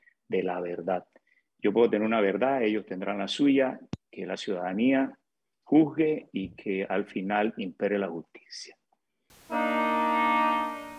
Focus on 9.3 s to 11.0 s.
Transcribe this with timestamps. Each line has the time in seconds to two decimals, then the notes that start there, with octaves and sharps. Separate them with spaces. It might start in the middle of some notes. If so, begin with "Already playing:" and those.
9.51 A#3 D4 D#4